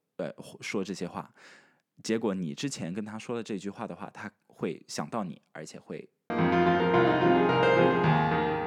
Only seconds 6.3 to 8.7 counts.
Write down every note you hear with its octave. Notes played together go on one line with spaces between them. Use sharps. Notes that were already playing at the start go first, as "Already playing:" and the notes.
Already playing: F3 A#3 D#4
F2
F4
F3 F4
A#4
C2 F4
D#4
C3 F3 F4
G#4
C2 A#4
C5
C3 F3 G#4
G#4
D#2
D#3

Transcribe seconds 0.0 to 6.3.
呃，说这些话。”结果你之前跟他说了这句话的话，他会想到你，而且会